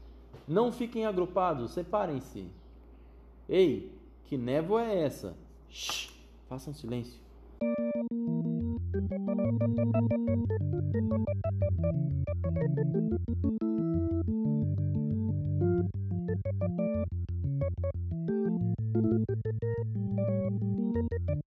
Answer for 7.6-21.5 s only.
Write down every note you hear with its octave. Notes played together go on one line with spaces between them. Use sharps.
A#3 D5
A#3
A#3
A#3
E3
A#3
F2
F2
G3 G4
G3 C#5
A#3 D5
D5
A2 C#5
A#3 D5
A2 D5
A#3 E5
A#3 D5
G2 C#5
G2
A4
D3
F4
G2
A3 A#4
G2 C#5
G2 D5
G2 E5
F2 D5
E3
D5
C#3
F2
F2 D5
E3 C#5
C#5
C#3 A#4
E3 A4
A3 G4
F2 F4
F2 A#3
A3 C#4
A3 E4
E3
F2
F2
A3
D3
G2
D3
A3
G2
D3
G2
F3 F4
G2
G2
F3
G2 A4
G2 C#5
F3 D5
A3 D5
F2
F2
F2
C#3
F2 C#5
F2
C#5
F2
E3
A3 G4
F3
A2
A2
A3 F4
E4
A2 F4
A2 G4
A2 A4
A2 A#4
A2
G3
A2
D5
G3 C#5
A2
G3
A#3
F2 A#4
F2 A#4
D3 D5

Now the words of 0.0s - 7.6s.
Não fiquem agrupados, separem-se. Ei, que névoa é essa? Shh! Façam silêncio.